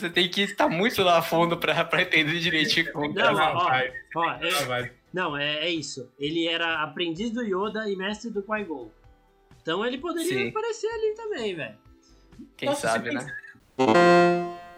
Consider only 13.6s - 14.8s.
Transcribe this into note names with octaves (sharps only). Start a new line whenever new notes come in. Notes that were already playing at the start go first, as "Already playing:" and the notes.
C3
A2
F3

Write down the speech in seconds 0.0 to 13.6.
Você tem que estar muito lá a fundo pra, pra entender direitinho como que Não, é. ó, vai, Ó, vai. Não, é, é isso. Ele era aprendiz do Yoda e mestre do Qui-Gon. Então ele poderia Sim. aparecer ali também, velho. Quem Nossa, sabe, você né?